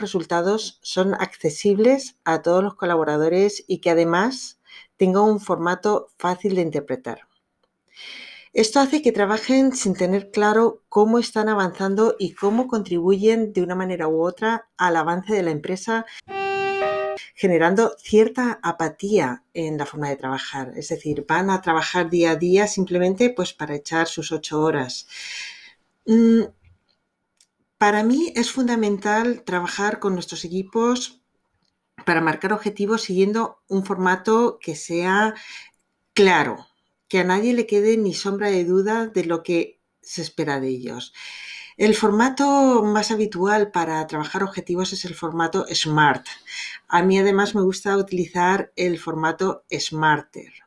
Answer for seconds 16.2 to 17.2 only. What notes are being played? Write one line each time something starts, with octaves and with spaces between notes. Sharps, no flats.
G4
D#5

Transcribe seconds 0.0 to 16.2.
resultados son accesibles a todos los colaboradores y que además tenga un formato fácil de interpretar. Esto hace que trabajen sin tener claro cómo están avanzando y cómo contribuyen de una manera u otra al avance de la empresa,